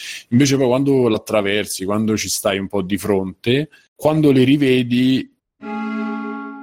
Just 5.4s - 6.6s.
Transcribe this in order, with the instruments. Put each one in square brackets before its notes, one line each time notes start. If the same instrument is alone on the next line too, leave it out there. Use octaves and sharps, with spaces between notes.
[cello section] A3 G#4 [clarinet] C#4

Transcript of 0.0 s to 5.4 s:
Invece poi quando l'attraversi, quando ci stai un po' di fronte, quando le rivedi...